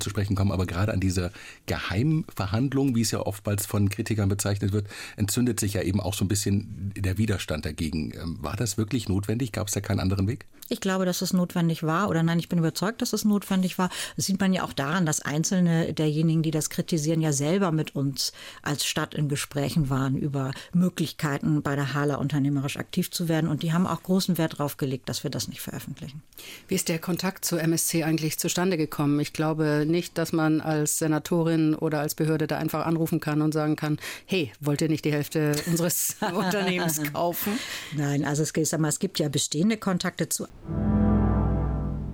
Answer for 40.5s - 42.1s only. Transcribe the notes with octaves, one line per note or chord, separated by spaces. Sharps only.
B1 F2 G#2 D3 E3 G3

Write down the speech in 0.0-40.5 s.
zu sprechen kommen, aber gerade an diese Geheimverhandlung, wie es ja oftmals von Kritikern bezeichnet wird, entzündet sich ja eben auch so ein bisschen der Widerstand dagegen. Ähm, war das wirklich notwendig? Gab es da keinen anderen Weg? Ich glaube, dass es notwendig war oder nein, ich bin überzeugt, dass es notwendig war. Das sieht man ja auch daran, dass einzelne derjenigen, die das kritisieren, ja selber mit uns als Stadt in Gesprächen waren über Möglichkeiten, bei der Hala unternehmerisch aktiv zu werden. Und die haben auch großen Wert darauf gelegt, dass wir das nicht veröffentlichen. Wie ist der Kontakt zur MSC eigentlich zustande gekommen? Ich glaube nicht, dass man als Senatorin oder als Behörde da einfach anrufen kann und sagen kann, hey, wollt ihr nicht die Hälfte unseres Unternehmens kaufen? Nein, also es, es gibt ja bestehende Kontakte zu